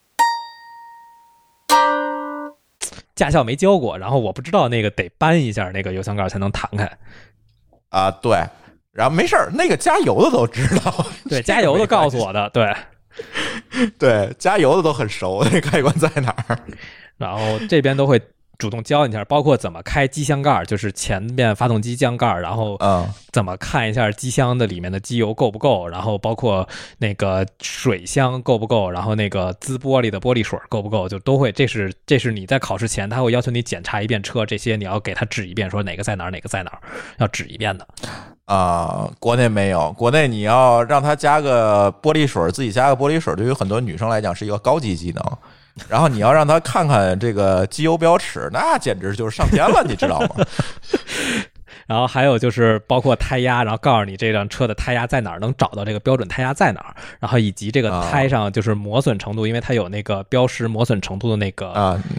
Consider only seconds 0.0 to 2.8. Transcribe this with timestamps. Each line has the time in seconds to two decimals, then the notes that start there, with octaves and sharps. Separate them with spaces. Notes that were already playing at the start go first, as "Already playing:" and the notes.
0.19 A#5
1.70 D4 C5 A#5 B5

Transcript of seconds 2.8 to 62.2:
驾校没教过，然后我不知道那个得搬一下那个油箱盖才能弹开啊。对。然后没事儿，那个加油的都知道，对， 加油的告诉我的，对，对，加油的都很熟，那开关在哪儿。然后这边都会主动教你一下，包括怎么开机箱盖，就是前面发动机箱盖，然后嗯，怎么看一下机箱的里面的机油够不够，然后包括那个水箱够不够，然后那个滋玻璃的玻璃水够不够，就都会。这是这是你在考试前他会要求你检查一遍车，这些你要给他指一遍，说哪个在哪儿，哪个在哪儿，要指一遍的。啊，国内没有，国内你要让他加个玻璃水，自己加个玻璃水，对于很多女生来讲是一个高级技能。然后你要让他看看这个机油标尺，那简直就是上天了，你知道吗？然后还有就是包括胎压，然后告诉你这辆车的胎压在哪儿，能找到这个标准胎压在哪儿，然后以及这个胎上就是磨损程度，因为它有那个标识磨损程度的那个啊，